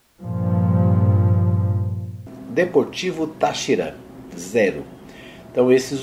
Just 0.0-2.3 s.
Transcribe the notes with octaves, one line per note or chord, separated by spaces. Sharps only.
G2 A#2 F3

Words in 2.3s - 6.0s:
Deportivo Táchira 0. Então esses